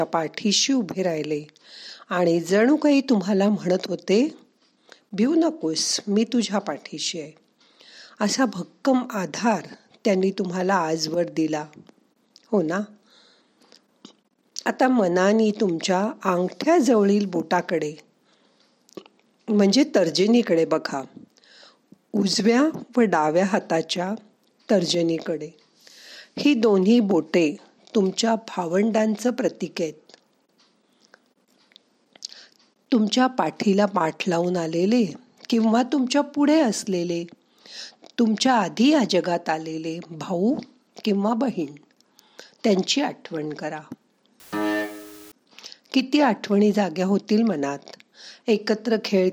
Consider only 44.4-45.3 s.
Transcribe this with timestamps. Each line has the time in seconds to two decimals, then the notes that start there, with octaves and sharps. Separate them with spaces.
44.53 G#2